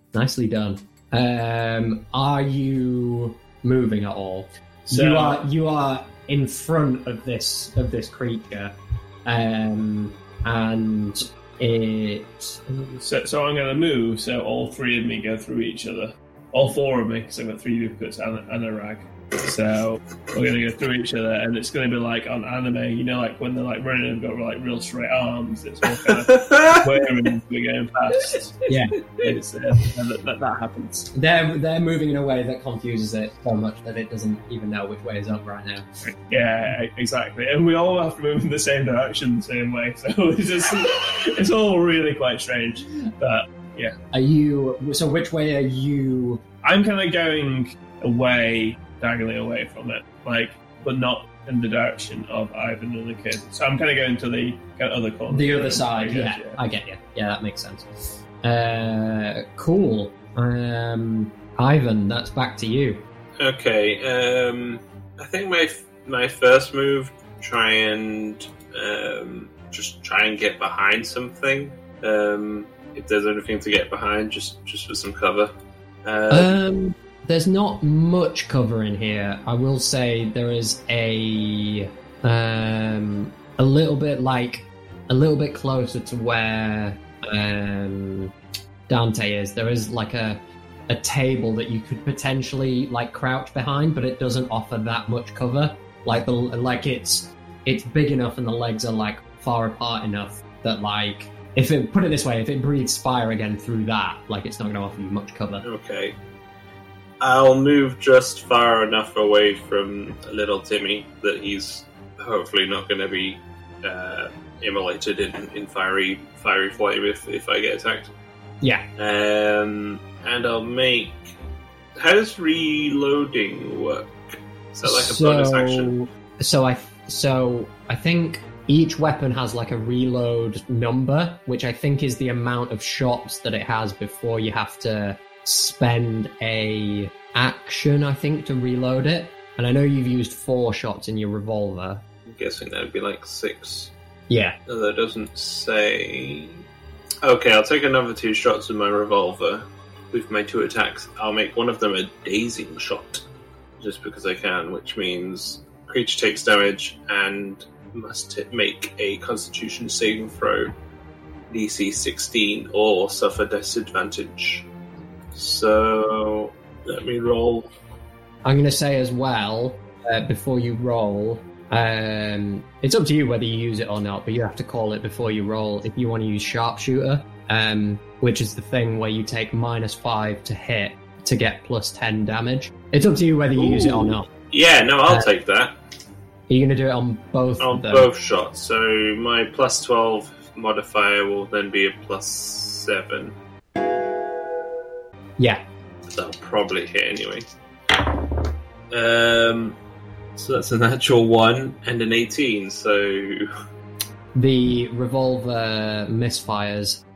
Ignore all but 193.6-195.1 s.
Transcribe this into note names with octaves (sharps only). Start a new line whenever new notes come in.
E4 F#4 G#4 B4 F5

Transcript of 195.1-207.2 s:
Yeah. That'll probably hit anyway. Um, so that's a natural 1 and an 18. So The revolver misfires.